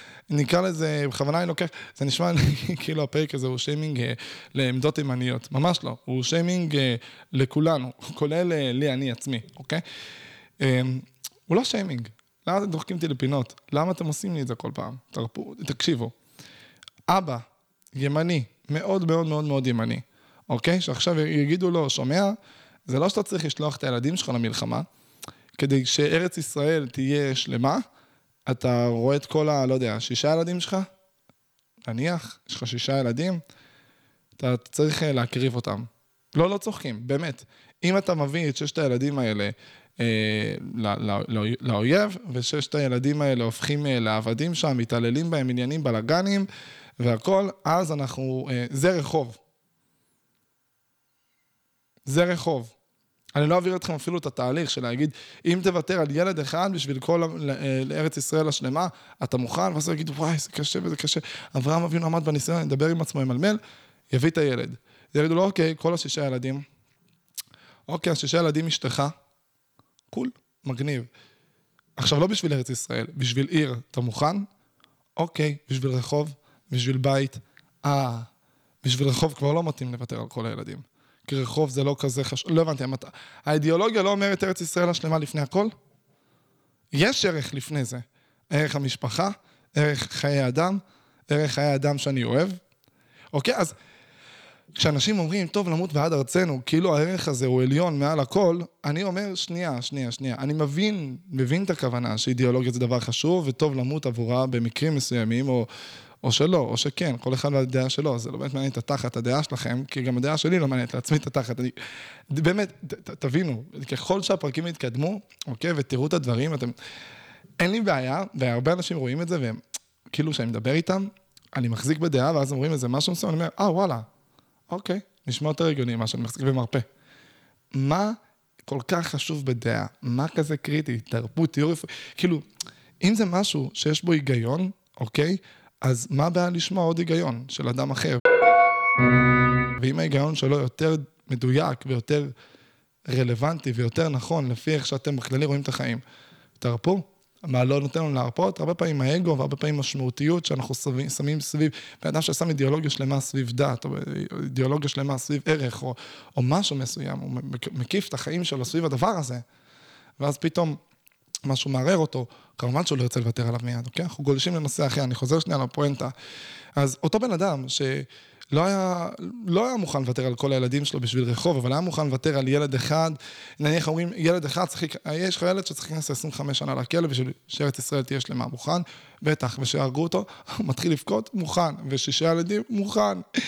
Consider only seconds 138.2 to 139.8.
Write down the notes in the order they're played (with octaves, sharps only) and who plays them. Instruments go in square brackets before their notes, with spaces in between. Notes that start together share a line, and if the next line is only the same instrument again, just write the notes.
[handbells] B4
[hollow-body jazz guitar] F5 [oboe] C#6
[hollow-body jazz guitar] C2 B2 [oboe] B3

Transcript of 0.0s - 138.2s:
נקרא לזה, בכוונה אני לוקח, זה נשמע כאילו הפרק הזה הוא שיימינג אה, לעמדות ימניות, ממש לא, הוא שיימינג אה, לכולנו, כולל אה, לי, אני עצמי, אוקיי? הוא לא שיימינג, למה אתם דוחקים אותי לפינות? למה אתם עושים לי את זה כל פעם? תרפו, תקשיבו. אבא, ימני, מאוד מאוד מאוד מאוד ימני, אוקיי? שעכשיו יגידו לו, שומע? זה לא שאתה צריך לשלוח את הילדים שלך למלחמה, כדי שארץ ישראל תהיה שלמה, אתה רואה את כל ה... לא יודע, שישה ילדים שלך, נניח, יש לך שישה ילדים, אתה צריך אה, להקריב אותם. לא, לא צוחקים, באמת. אם אתה מביא את ששת הילדים האלה אה, לאויב, וששת הילדים האלה הופכים אה, לעבדים שם, מתעללים בהם, עניינים, בלאגנים והכל, אז אנחנו, אה, זה רחוב. זה רחוב. אני לא אעביר אתכם אפילו את התהליך של להגיד, אם תוותר על ילד אחד בשביל כל ארץ ישראל השלמה, אתה מוכן? ואז הוא יגיד, וואי, זה קשה וזה קשה. אברהם אבינו עמד בניסיון, ידבר עם עצמו, ימלמל, יביא את הילד. יגידו לו, אוקיי, כל השישה ילדים. אוקיי, השישה ילדים אשתך, קול, מגניב. עכשיו, לא בשביל ארץ ישראל, בשביל עיר, אתה מוכן? אוקיי, בשביל רחוב, בשביל בית. אה, בשביל רחוב כבר לא מתאים לוותר על כל הילדים. כי רחוב זה לא כזה חשוב, לא הבנתי, המת... האידיאולוגיה לא אומרת ארץ ישראל השלמה לפני הכל? יש ערך לפני זה. ערך המשפחה, ערך חיי אדם, ערך חיי אדם שאני אוהב. אוקיי, אז כשאנשים אומרים, טוב, למות בעד ארצנו, כאילו הערך הזה הוא עליון מעל הכל, אני אומר, שנייה, שנייה, שנייה. אני מבין, מבין את הכוונה שאידיאולוגיה זה דבר חשוב, וטוב למות עבורה במקרים מסוימים, או, או שלא, או שכן, כל אחד והדעה שלו, זה לא באמת מעניין את התחת, הדעה שלכם, כי גם הדעה שלי לא מעניינת לעצמי את התחת. אני, באמת, ת, ת, תבינו, ככל שהפרקים יתקדמו, אוקיי, ותראו את הדברים, אתם... אין לי בעיה, והרבה אנשים רואים את זה, והם, כאילו, כשאני מדבר איתם, אני מחזיק בדעה, ואז אומרים איזה משהו מסוים, אני אומר, אה, וואלה, אוקיי, נשמע יותר הגיוני ממה שאני מחזיק במרפא. מה כל כך חשוב בדעה? מה כזה קריטי? תרבות, תיאור, כאילו, אם זה משהו שיש בו היגיון, אוקיי? אז מה הבעיה לשמוע עוד היגיון של אדם אחר?